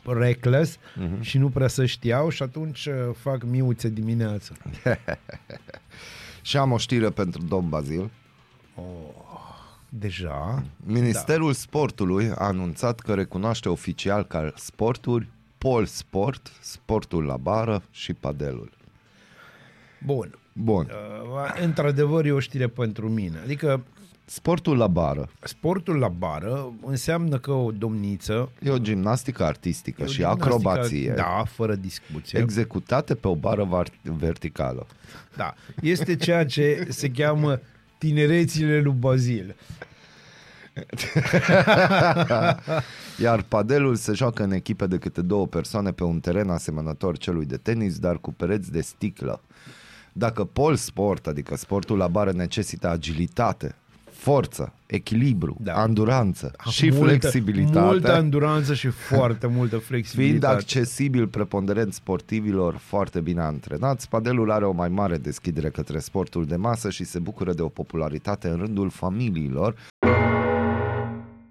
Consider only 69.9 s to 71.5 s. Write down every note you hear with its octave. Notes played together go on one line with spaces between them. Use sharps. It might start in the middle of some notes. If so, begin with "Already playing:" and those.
F#1 A#2 B3 B4 C#6 C7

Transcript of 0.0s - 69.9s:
reckless Mhm. și nu prea să știau și atunci uh, fac miuțe dimineața. Și am o știre pentru domn Bazil. deja. Ministerul Sportului a anunțat că recunoaște oficial ca sporturi pol sport, sportul la bară și padelul. Bun. Bun. Uh, într-adevăr e o știre pentru mine. Adică Sportul la bară sportul la bară înseamnă că o domniță e o gimnastică artistică e o și gimnastică- acrobație Da, fără discuție. executate pe o bară var- verticală. Da. Este ceea ce se cheamă tinerețile lui Bazil. Iar padelul se joacă în echipe de câte două persoane pe un teren asemănător celui de tenis, dar cu pereți de sticlă. Dacă pol sport, adică sportul la bară necesită agilitate, forță, echilibru, Da. da. anduranță și multă, flexibilitate, Multă anduranță și foarte multă fiind flexibilitate. accesibil preponderent sportivilor foarte bine antrenați, padelul are o mai mare deschidere către sportul de masă și se bucură de o popularitate în rândul familiilor